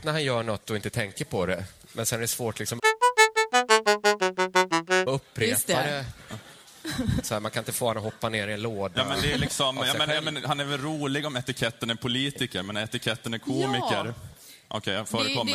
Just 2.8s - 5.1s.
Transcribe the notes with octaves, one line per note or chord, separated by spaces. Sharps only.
A4
B4
A4
A4
B3
A3
G#3
G#3
F#3
F#3
F#3
E3
F#3